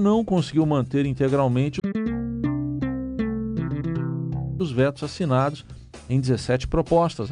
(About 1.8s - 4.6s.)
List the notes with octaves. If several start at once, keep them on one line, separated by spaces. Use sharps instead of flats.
G3
A3
C2 A#3
C3 D4
C2 C4
C2 A3
C3 E3
D3
E3
C3
C2